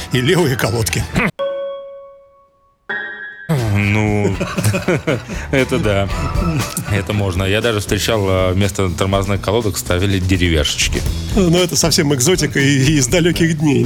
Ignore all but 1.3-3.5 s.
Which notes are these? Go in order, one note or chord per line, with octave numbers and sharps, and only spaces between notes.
C#5 C#6
G6 G#6 A#6